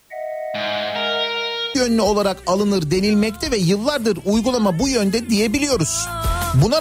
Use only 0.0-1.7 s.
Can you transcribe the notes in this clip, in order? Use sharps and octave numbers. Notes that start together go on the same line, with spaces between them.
D#5 E5 F#5
G#2
A#4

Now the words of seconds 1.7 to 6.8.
yönlü olarak alınır denilmekte ve yıllardır uygulama bu yönde diyebiliyoruz. Buna